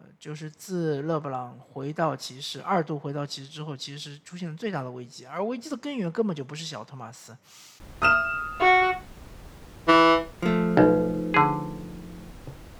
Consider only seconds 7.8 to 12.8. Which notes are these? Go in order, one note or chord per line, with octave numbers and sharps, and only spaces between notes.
D#6 F6 E7
F#4
E3
F3 A3
B1 D#4 B4
D3 G#4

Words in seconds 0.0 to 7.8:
就是自勒布朗回到骑士二度回到骑士之后，其实是出现了最大的危机，而危机的根源根本就不是小托马斯，